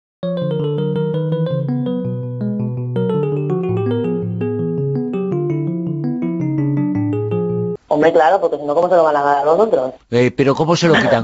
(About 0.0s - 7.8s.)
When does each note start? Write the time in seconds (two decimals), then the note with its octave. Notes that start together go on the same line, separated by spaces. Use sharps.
0.23 F3 C#5
0.37 D3 C5
0.51 A#4
0.60 D3 A4
0.78 F#3 A#4
0.96 D#3 A#4
1.14 D#3 B4
1.32 E3 B4
1.47 C#3 C5
1.69 B3
1.86 F#3 B4
2.05 B2
2.24 B2
2.41 G#3
2.59 B2
2.78 B2
2.96 F#3 A#4
3.10 D3 A4
3.23 G#4
3.32 D3 G4
3.50 F3 F#4
3.64 F#4
3.69 A2
3.77 G4
3.86 B3 A#4
4.04 F3 G#4
4.23 A2
4.41 B3 G#4
4.59 E3
4.78 C#3
4.96 B3
5.13 F#3 G4
5.31 D3 F4
5.50 D3 E4
5.67 F3
5.87 D3
6.04 B3
6.22 F3 E4
6.40 C#3 D#4
6.58 C#3 D4
6.77 F#3 D4
6.95 A2 D4
7.13 A2 G#4
7.31 F3 G#4
7.50 A#2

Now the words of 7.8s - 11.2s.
Hombre, claro, porque si no, ¿cómo se lo van a dar a los otros? Eh, ¿Pero cómo se lo quitan?